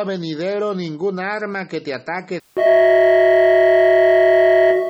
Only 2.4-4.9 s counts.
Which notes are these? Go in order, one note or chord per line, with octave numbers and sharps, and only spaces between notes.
F#4 D#5 E5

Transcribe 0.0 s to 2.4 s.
venidero ningún arma que te ataque